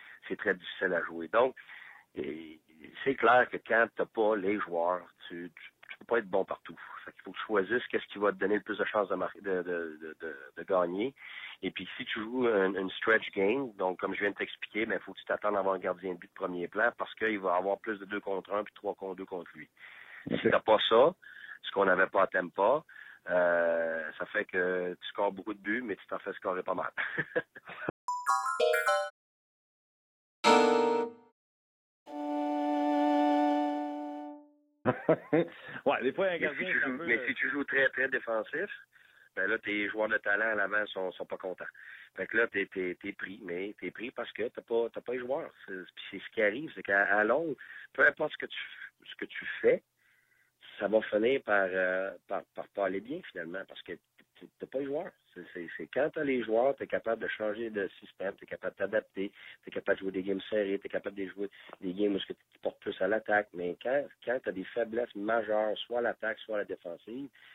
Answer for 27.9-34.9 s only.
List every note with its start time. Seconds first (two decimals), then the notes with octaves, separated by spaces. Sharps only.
28.08 B5
28.26 G5 B5 C#6 D#6 F6 G#6
28.44 C6 E6 F6
28.60 A#4 B4 D#5 F5
28.73 F6 F#6 G#6 A#6 C7 D7
28.86 D5 G5 C6 E6 F#6
30.44 D3 D#3 A#3 B3 D4 E4
32.13 D4 F#5